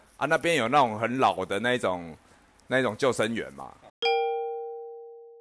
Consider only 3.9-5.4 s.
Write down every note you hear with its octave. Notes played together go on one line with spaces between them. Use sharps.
A#4 G5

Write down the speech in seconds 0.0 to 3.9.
啊，那边有那种很老的那种那种救生员嘛。